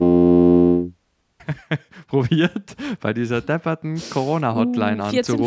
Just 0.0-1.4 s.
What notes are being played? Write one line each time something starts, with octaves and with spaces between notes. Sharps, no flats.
F2